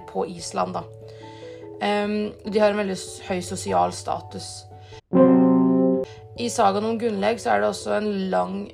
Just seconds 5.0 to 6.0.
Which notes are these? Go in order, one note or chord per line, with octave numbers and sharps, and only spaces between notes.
C3 F#3 C4 C5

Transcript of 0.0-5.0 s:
på Island, da. Um, de har en veldig høy sosial status.